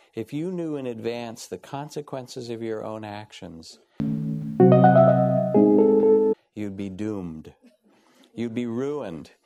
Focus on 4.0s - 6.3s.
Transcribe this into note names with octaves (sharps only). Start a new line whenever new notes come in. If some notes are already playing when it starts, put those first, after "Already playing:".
Already playing: D#3 A3 C#4
C3 F#3 C4 F#4
D#5
F#5
E5
D#5
A2 G#3 C4 D#4 G#4
A4
A4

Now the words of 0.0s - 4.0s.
if you knew in advance the consequences of your own actions,